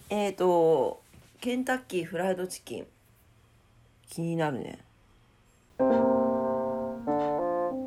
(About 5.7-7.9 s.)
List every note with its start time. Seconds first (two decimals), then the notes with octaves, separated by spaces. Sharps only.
5.79 C3 C4
5.90 A#3
6.00 C4
7.07 D3 D4
7.39 F3
7.71 C4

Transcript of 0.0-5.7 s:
えーとケンタッキーフライドチキン。気になるね。